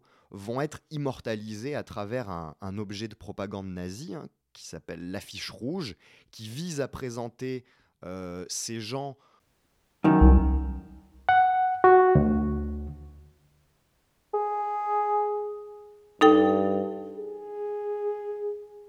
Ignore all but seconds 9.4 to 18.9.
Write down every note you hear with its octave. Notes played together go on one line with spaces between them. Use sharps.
F#2 D#3
C2
F#5
F#4
D2
G#4
G2 D#4 A4 G5
G#4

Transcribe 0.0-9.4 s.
vont être immortalisés à travers un, objet de propagande nazie hein, qui s'appelle l'affiche rouge, qui vise à présenter euh, ces gens